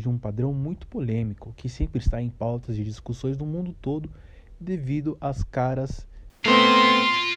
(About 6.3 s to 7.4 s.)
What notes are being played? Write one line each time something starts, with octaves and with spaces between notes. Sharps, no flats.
A3 B3 C4 F4 A#5 C6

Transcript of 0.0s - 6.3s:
de um padrão muito polêmico que sempre está em pautas de discussões no mundo todo devido às caras